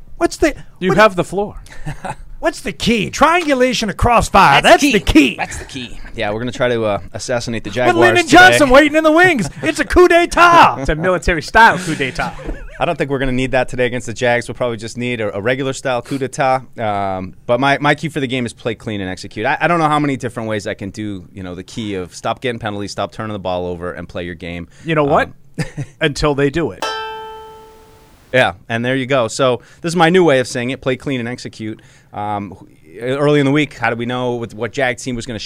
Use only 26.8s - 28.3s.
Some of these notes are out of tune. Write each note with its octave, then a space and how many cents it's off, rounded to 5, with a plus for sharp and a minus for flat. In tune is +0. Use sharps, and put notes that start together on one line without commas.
A4 +0 G5 +0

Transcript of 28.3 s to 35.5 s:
yeah, and there you go. So this is my new way of saying it: play clean and execute. Um, early in the week, how do we know with what Jag team was going to